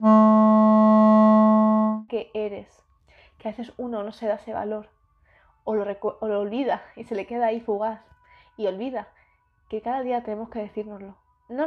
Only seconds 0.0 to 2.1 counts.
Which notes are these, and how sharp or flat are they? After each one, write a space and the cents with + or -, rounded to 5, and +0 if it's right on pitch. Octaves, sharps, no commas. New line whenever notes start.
A3 -30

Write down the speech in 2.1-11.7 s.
que eres, que a veces uno no se da ese valor o lo, olvida y se le queda ahí fugaz y olvida que cada día tenemos que decírnoslo. No